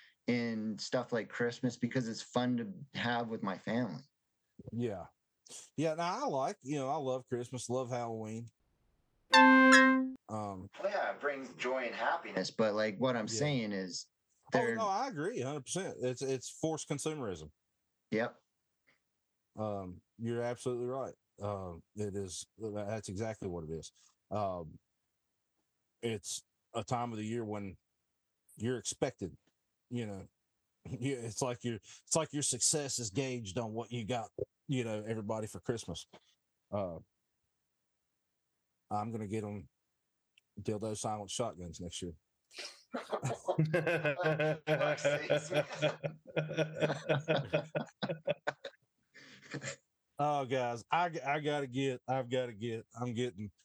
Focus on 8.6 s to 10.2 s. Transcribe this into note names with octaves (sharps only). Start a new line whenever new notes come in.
C4 C5 A5
E6 G#6 A#6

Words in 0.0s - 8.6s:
in stuff like Christmas because it's fun to have with my family. Yeah. Yeah, now I like, you know, I love Christmas, love Halloween.